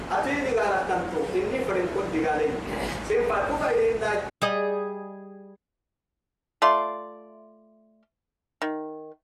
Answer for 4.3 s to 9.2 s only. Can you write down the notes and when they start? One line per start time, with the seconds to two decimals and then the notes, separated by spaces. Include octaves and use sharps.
4.42 G3 G#4 D#5
6.62 A3 F4 D5 C6
8.62 D#3